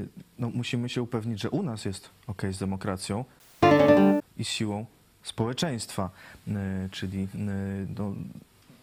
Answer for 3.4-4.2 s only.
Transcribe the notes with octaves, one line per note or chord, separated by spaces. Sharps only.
D3 F4
D4
D2 C#4
D4
G3